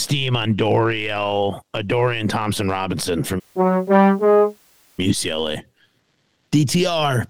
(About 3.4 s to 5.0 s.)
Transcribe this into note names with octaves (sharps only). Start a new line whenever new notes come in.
F#3
G3
G#3